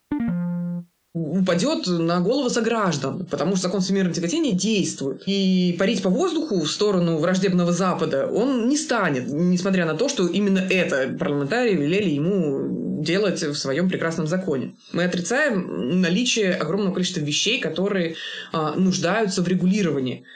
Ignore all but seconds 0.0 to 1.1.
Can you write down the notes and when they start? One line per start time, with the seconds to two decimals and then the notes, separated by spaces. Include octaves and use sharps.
0.12 D4
0.20 A#3
0.28 F3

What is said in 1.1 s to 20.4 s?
упадет на головы сограждан, потому что закон всемирного тяготения действует. И парить по воздуху в сторону враждебного Запада он не станет, несмотря на то, что именно это парламентарии велели ему делать в своем прекрасном законе. Мы отрицаем наличие огромного количества вещей, которые а, нуждаются в регулировании.